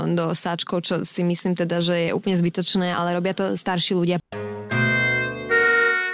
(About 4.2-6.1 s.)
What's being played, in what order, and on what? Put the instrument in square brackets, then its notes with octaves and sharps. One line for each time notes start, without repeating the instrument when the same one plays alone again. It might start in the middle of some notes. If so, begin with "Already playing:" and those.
[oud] G#2
[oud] D2 B2 [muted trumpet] C5
[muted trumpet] F#4 [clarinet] A#4